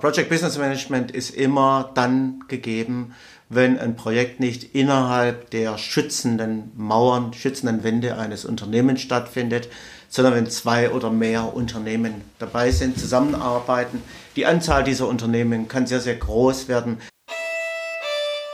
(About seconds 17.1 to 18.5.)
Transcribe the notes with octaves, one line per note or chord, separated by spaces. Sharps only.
E5
D5